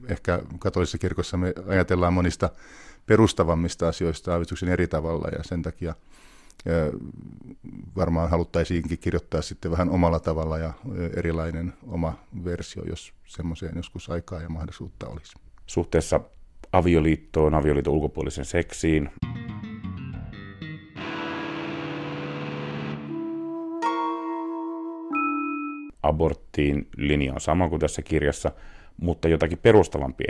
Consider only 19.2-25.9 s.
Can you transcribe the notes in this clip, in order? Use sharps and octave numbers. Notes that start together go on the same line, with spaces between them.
A#2
A#3
G#2
A3
F#2
C3
D1
G2
D#3
D2 E3
E4
A#4 C5 A#5 C#6
D4 E6 D#7